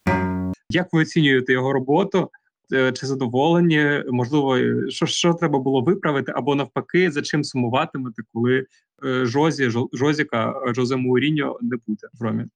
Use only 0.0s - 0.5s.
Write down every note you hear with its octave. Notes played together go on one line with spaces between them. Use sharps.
F#2